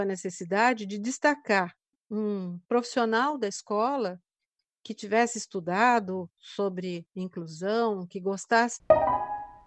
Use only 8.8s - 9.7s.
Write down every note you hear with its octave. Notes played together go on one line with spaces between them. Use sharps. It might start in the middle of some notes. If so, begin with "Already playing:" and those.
D#5
A#5
G5
B5
G#5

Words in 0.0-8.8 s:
necessidade de destacar um profissional da escola que tivesse estudado sobre inclusão, que gostasse